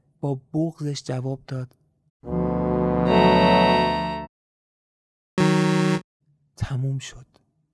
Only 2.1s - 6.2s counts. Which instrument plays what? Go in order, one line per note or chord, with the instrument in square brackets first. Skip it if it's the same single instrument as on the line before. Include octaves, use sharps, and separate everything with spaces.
[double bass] D2 F3 [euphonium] B2
[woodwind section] F#3 [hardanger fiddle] A3 A#5
[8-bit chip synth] D#3 F#3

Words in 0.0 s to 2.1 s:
با بغزش جواب داد